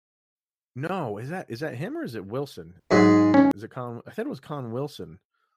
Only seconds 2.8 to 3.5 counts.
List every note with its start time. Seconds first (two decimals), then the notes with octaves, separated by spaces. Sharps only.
2.91 G#2 F#3 G#3
3.34 C#4